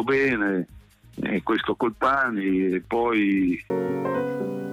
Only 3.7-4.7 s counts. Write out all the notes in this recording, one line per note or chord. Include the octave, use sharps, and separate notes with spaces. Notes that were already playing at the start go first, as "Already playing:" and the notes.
Already playing: C#3 F#3 A#3 A4 A#4
C#3
C5
B3 B4
G3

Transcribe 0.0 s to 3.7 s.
bene, questo Colpani e poi